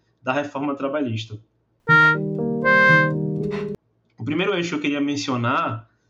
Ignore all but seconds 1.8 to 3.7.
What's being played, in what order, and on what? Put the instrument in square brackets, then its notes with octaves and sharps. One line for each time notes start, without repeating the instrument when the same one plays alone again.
[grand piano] D#3 [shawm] A#4
[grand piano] G3
A#3
[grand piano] G3 [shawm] C5
[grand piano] D#3
G3
G#3